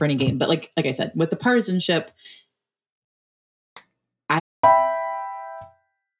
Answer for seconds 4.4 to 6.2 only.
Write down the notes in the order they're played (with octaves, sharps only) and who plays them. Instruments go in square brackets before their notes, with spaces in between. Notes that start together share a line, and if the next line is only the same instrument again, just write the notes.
[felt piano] E5 G5 B5